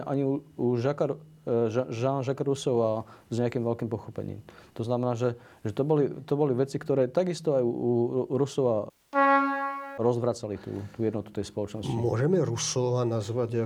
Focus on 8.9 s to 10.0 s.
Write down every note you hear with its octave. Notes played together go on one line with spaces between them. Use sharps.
C#4